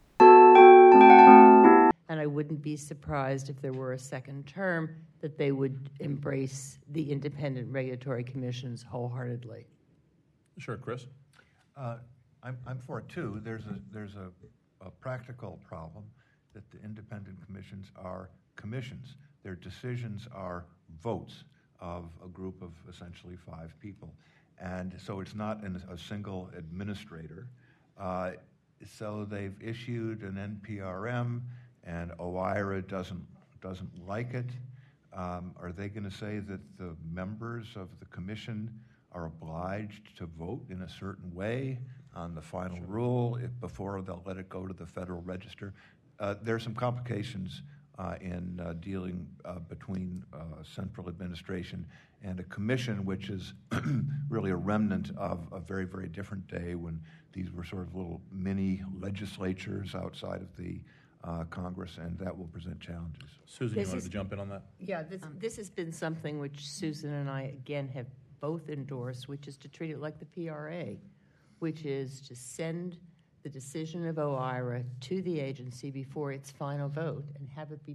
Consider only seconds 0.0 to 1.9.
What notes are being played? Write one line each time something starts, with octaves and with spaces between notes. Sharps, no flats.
B3 F#4 A4 A5
B3 F#4 A4 G5
A3 C4 F#4 A5
G5
F#5
A5
A3 C4 F#4
B3 E4 G4